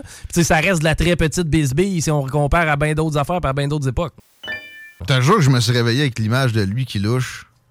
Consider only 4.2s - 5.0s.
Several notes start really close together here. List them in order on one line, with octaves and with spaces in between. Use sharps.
F#7 A6 D7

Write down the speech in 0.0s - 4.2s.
Puis, tu sais, ça reste de la très petite bisbille si on compare à bien d'autres affaires par bien d'autres époques.